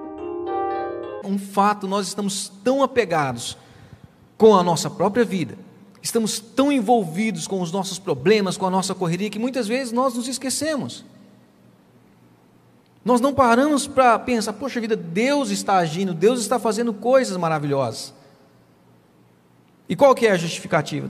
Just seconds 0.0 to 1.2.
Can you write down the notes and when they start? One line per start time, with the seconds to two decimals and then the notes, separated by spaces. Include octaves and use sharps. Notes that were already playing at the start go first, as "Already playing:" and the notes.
Already playing: D#4 G4
0.18 F4 G#4
0.47 G4 A#4 D5
0.71 D5
0.75 C5 D#5
1.03 G#4 C5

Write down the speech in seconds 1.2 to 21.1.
um fato. Nós estamos tão apegados com a nossa própria vida, estamos tão envolvidos com os nossos problemas, com a nossa correria, que muitas vezes nós nos esquecemos. Nós não paramos para pensar, poxa vida, Deus está agindo, Deus está fazendo coisas maravilhosas. E qual que é a justificativa?